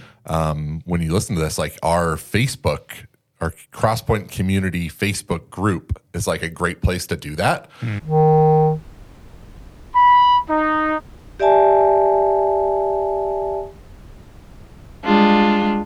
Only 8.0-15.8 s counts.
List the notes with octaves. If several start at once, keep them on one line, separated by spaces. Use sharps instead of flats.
D#3
B5
D#4
G4 D5 E5 G#5 A5
G3 G#3 D4 F4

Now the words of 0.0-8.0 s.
um, when you listen to this, like our Facebook our Crosspoint community Facebook group is like a great place to do that.